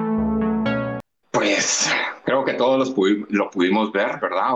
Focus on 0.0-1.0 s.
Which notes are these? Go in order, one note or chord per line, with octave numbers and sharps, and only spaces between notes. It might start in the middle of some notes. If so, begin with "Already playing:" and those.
Already playing: E3 A3 A4
C#2
F#3
B2 C#4 C#5